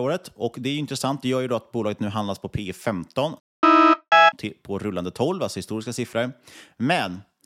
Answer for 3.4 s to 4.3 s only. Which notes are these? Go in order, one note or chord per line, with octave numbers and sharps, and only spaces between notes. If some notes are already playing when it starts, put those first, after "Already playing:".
D#4 E4
E5 G#5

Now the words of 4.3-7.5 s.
till, på rullande 12, alltså historiska siffror. Men